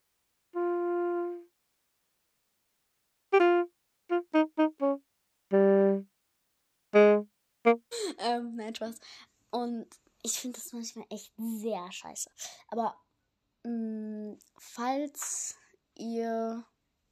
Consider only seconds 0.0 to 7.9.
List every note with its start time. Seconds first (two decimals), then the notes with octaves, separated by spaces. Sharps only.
0.55 F4
3.33 G4
3.40 F4
4.11 F4
4.34 D#4
4.58 D#4
4.81 C#4
5.53 G3
6.95 G#3
7.66 A#3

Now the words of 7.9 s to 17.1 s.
Ähm, nein, Spaß. Und ich finde das manchmal echt sehr scheiße. Aber, mh, falls ihr